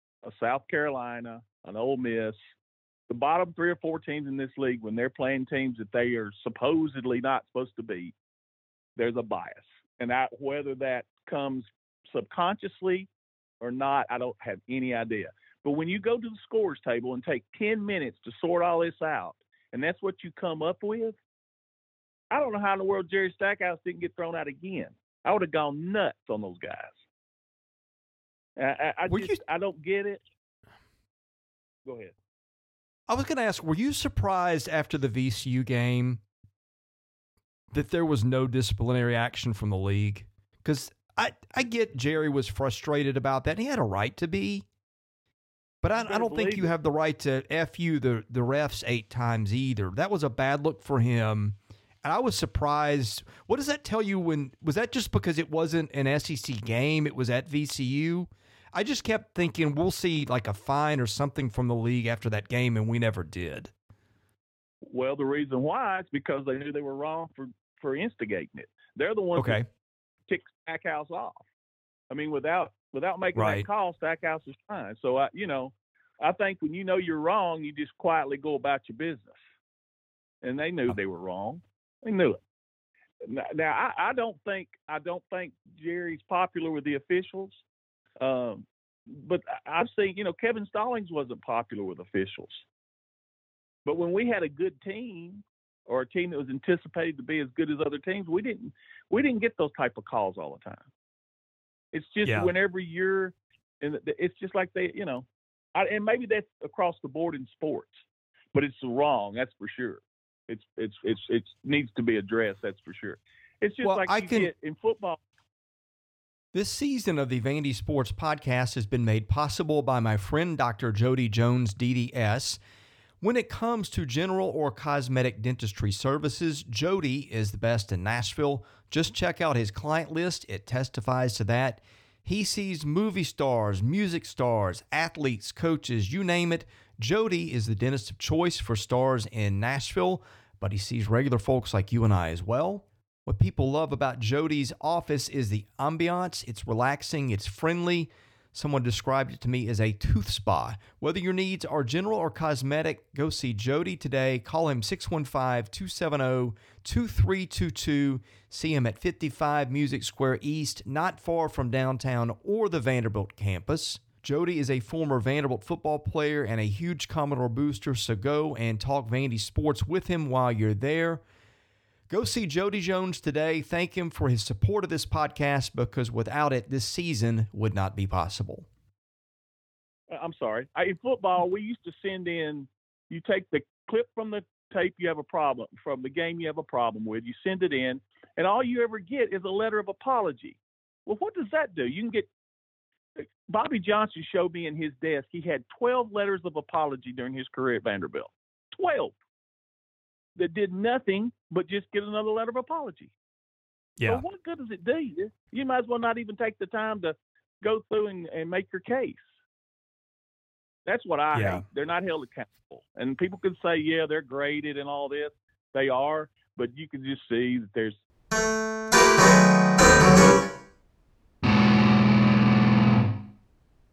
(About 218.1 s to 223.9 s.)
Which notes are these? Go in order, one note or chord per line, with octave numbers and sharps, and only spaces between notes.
A3
A3 A#3 F4 G4 B4 F5
D#3 F#3 G#3 A3 B3
D#2 A2 B3 C4 D#4
D#2 D3 F#3
C2 G2 C#4 D4 C#5
G#2 B2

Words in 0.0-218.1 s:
a South Carolina, an Ole Miss. The bottom three or four teams in this league, when they're playing teams that they are supposedly not supposed to beat, there's a bias. And I, whether that comes subconsciously or not, I don't have any idea. But when you go to the scores table and take 10 minutes to sort all this out, and that's what you come up with, I don't know how in the world Jerry Stackhouse didn't get thrown out again. I would have gone nuts on those guys. I, I, I just, you, I don't get it. Go ahead. I was going to ask, were you surprised after the VCU game that there was no disciplinary action from the league? Because I I get Jerry was frustrated about that. And He had a right to be. But I, I don't think you have the right to F you the, the refs eight times either. That was a bad look for him. And I was surprised. What does that tell you when was that just because it wasn't an SEC game? It was at VCU? I just kept thinking we'll see like a fine or something from the league after that game, and we never did. Well, the reason why is because they knew they were wrong for, for instigating it. They're the ones okay tick Stackhouse off. I mean, without without making right. that call, Stackhouse is fine. So I, you know, I think when you know you're wrong, you just quietly go about your business. And they knew uh, they were wrong. They knew it. Now, I, I don't think I don't think Jerry's popular with the officials. Um, but I've seen, you know, Kevin Stallings wasn't popular with officials. But when we had a good team or a team that was anticipated to be as good as other teams, we didn't we didn't get those type of calls all the time. It's just yeah. whenever you're, and it's just like they, you know, I, and maybe that's across the board in sports, but it's wrong. That's for sure. It's it's it's it needs to be addressed. That's for sure. It's just well, like I can, get in football. This season of the Vandy Sports Podcast has been made possible by my friend Dr. Jody Jones, DDS. When it comes to general or cosmetic dentistry services, Jody is the best in Nashville. Just check out his client list, it testifies to that. He sees movie stars, music stars, athletes, coaches, you name it. Jody is the dentist of choice for stars in Nashville, but he sees regular folks like you and I as well. What people love about Jody's office is the ambiance. It's relaxing, it's friendly. Someone described it to me as a tooth spa. Whether your needs are general or cosmetic, go see Jody today. Call him 615 270 2322. See him at 55 Music Square East, not far from downtown or the Vanderbilt campus. Jody is a former Vanderbilt football player and a huge Commodore booster, so go and talk Vandy sports with him while you're there. Go see Jody Jones today. Thank him for his support of this podcast because without it, this season would not be possible. Uh, I'm sorry. In football, we used to send in, you take the clip from the tape you have a problem, from the game you have a problem with, you send it in, and all you ever get is a letter of apology. Well, what does that do? You can get Bobby Johnson showed me in his desk he had 12 letters of apology during his career at Vanderbilt. 12 that did nothing but just get another letter of apology. Yeah. So what good does it do? You might as well not even take the time to go through and, and make your case. That's what I yeah. hate. They're not held accountable. And people can say, yeah, they're graded and all this. They are, but you can just see that there's